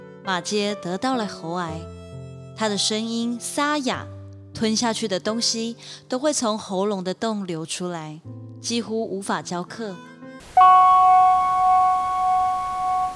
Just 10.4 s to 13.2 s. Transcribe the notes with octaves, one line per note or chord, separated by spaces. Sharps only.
F#5 C#6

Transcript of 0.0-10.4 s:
马街得到了喉癌，他的声音沙哑。吞下去的东西都会从喉咙的洞流出来，几乎无法教课。